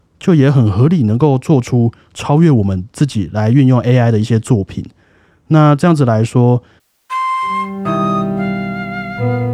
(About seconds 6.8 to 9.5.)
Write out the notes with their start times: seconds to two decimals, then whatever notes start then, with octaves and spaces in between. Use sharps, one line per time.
7.10 C6
7.47 G3
7.85 B1 D#3 E4 D#6
8.37 F5
9.17 A#2 B3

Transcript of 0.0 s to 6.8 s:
就也很合理，能够做出超越我们自己来运用 AI 的一些作品。那这样子来说，